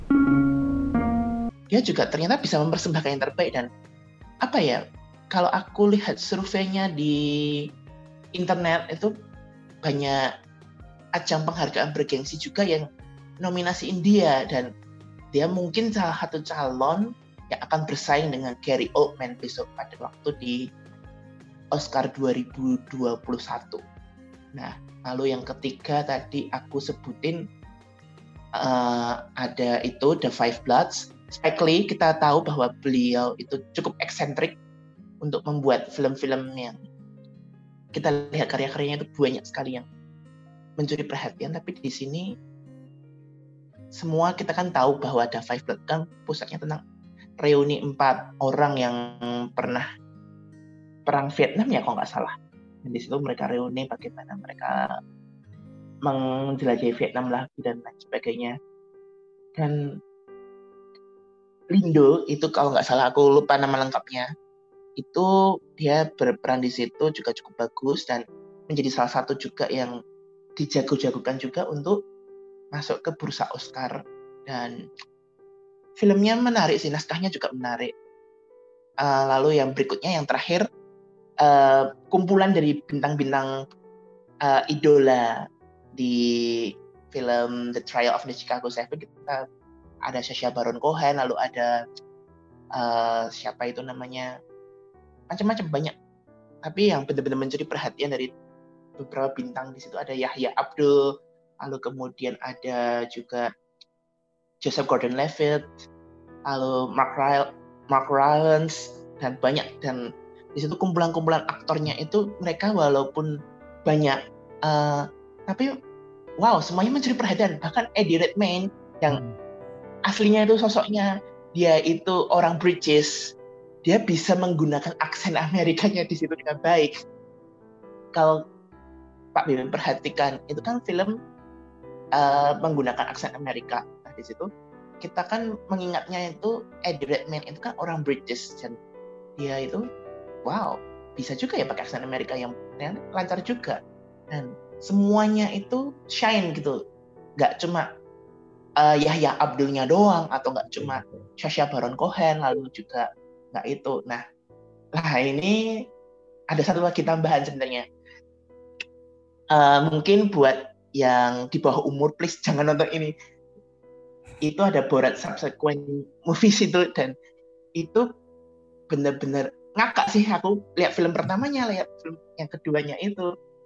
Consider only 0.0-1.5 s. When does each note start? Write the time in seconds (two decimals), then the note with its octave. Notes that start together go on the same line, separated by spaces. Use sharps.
0.10 C#4
0.27 C#3 C#4
0.61 E2
0.94 E2 A#3